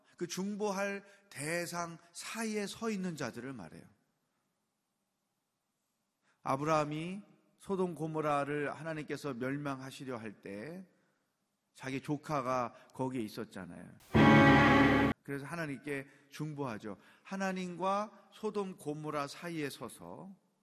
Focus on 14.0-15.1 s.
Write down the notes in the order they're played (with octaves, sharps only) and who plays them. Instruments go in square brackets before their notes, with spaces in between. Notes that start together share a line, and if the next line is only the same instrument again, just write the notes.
[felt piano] D2 A2 [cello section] C#3 C#4 G4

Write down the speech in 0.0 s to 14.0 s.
그 중보할 대상 사이에 서 있는 자들을 말해요. 아브라함이 소돔 고모라를 하나님께서 멸망하시려 할 때 자기 조카가 거기에 있었잖아요.